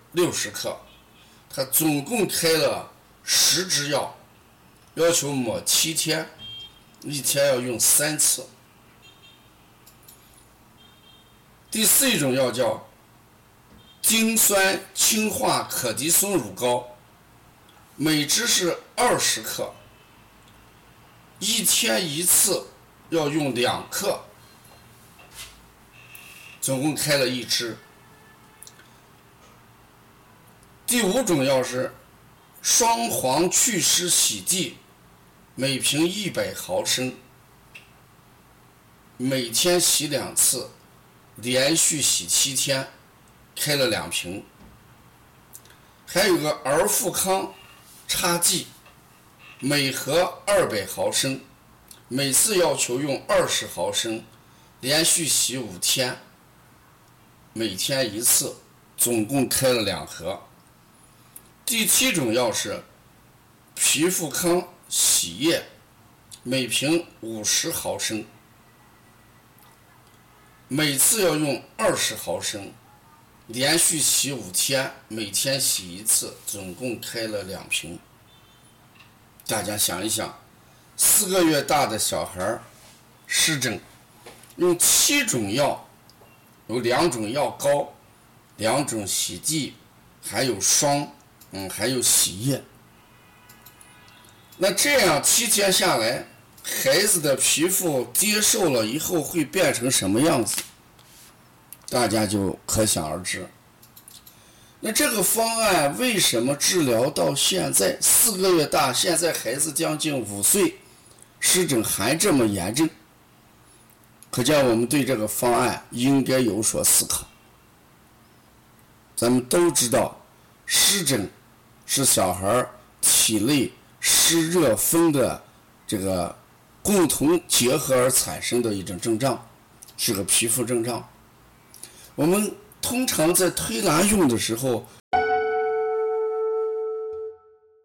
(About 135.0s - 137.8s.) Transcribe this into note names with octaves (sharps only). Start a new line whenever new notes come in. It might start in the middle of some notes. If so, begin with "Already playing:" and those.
A4 F#5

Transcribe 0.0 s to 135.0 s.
六十克，他总共开了十支药，要求抹七天，一天要用三次。第四一种药叫精酸氢化可的松乳膏，每支是二十克，一天一次要用两克，总共开了一支。第五种药是双黄祛湿洗剂，每瓶一百毫升，每天洗两次，连续洗七天，开了两瓶。还有个儿富康擦剂，每盒二百毫升，每次要求用二十毫升，连续洗五天，每天一次，总共开了两盒。第七种药是皮肤康洗液，每瓶五十毫升，每次要用二十毫升，连续洗五天，每天洗一次，总共开了两瓶。大家想一想，四个月大的小孩湿疹，用七种药，有两种药膏，两种洗剂，还有霜。嗯，还有洗液。那这样七天下来，孩子的皮肤接受了以后会变成什么样子？大家就可想而知。那这个方案为什么治疗到现在四个月大，现在孩子将近五岁，湿疹还这么严重？可见我们对这个方案应该有所思考。咱们都知道，湿疹。是小孩体内湿热风的这个共同结合而产生的一种症状，是个皮肤症状。我们通常在推拿用的时候，